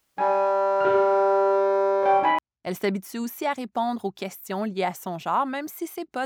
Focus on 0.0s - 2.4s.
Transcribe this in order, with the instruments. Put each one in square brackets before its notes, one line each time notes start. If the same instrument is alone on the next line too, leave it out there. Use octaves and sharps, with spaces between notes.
[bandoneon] G3 [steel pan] G#5
[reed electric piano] G4 F6
[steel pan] C#5 G5
D#4 G#5 B5